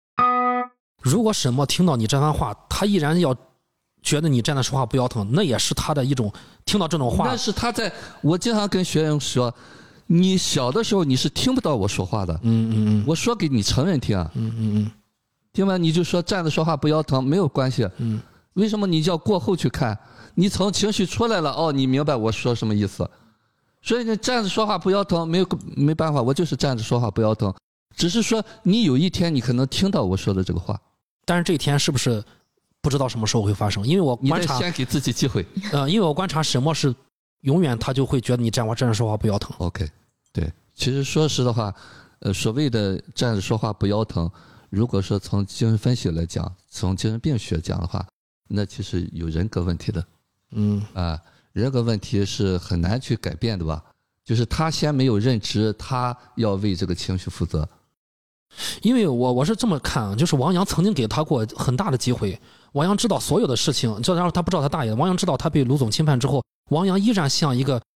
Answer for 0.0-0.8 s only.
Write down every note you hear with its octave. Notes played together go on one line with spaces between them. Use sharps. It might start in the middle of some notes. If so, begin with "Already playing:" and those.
B3 D#6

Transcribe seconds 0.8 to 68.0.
如果沈墨听到你这番话，他依然要觉得你站着说话不腰疼，那也是他的一种听到这种话。那是他在我经常跟学员说，你小的时候你是听不到我说话的。嗯嗯嗯。我说给你成人听啊。嗯嗯嗯。听完你就说站着说话不腰疼没有关系。嗯。为什么你叫过后去看？你从情绪出来了，哦，你明白我说什么意思？所以你站着说话不腰疼，没有没办法，我就是站着说话不腰疼。只是说你有一天你可能听到我说的这个话，但是这一天是不是不知道什么时候会发生？因为我观察，先给自己机会。呃，因为我观察什么是永远他就会觉得你站我站着说话不腰疼。OK，对，其实说实的话，呃，所谓的站着说话不腰疼，如果说从精神分析来讲，从精神病学讲的话，那其实有人格问题的嗯啊、人格问题是很难去改变的吧？就是他先没有认知，他要为这个情绪负责。因为我我是这么看啊，就是王阳曾经给他过很大的机会，王阳知道所有的事情，这然后他不知道他大爷，王阳知道他被卢总侵犯之后，王阳依然像一个